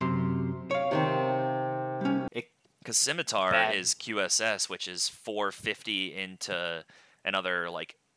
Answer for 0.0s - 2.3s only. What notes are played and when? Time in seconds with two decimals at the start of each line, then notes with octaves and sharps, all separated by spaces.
0.01 F#2 C3 C6
0.71 C#5 F5
0.91 C3 D#3 C4
2.01 G3 C#4